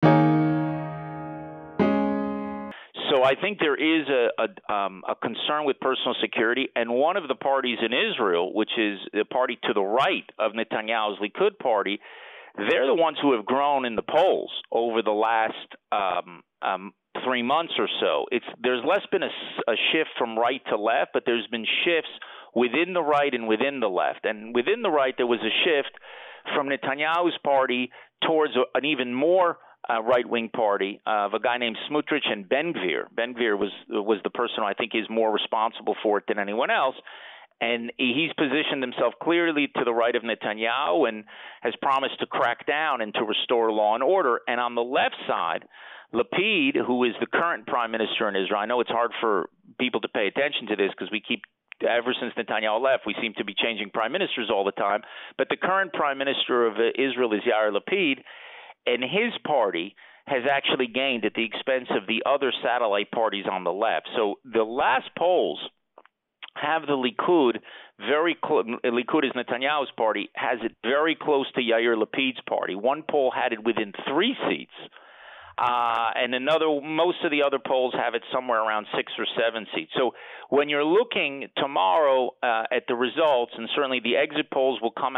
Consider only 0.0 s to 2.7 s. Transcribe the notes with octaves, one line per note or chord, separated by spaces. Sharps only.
D#3 A#3 D#4 G#4 C#5
G#3 C#4 G#4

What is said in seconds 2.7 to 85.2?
So I think there is a, a, um, a concern with personal security, and one of the parties in Israel, which is the party to the right of Netanyahu's Likud party, they're the ones who have grown in the polls over the last um, um, three months or so. It's there's less been a, a shift from right to left, but there's been shifts within the right and within the left. And within the right, there was a shift from Netanyahu's party towards an even more uh, right wing party uh, of a guy named Smotrich and Ben Gvir. Ben Gvir was was the person I think is more responsible for it than anyone else. And he's positioned himself clearly to the right of Netanyahu and has promised to crack down and to restore law and order. And on the left side, Lapid, who is the current prime minister in Israel, I know it's hard for people to pay attention to this because we keep ever since Netanyahu left, we seem to be changing prime ministers all the time. But the current prime minister of Israel is Yair Lapid, and his party has actually gained at the expense of the other satellite parties on the left. So the last polls have the Likud very close. Likud is Netanyahu's party has it very close to Yair Lapid's party. One poll had it within three seats. Uh, and another, most of the other polls have it somewhere around six or seven seats. So when you're looking tomorrow uh, at the results, and certainly the exit polls will come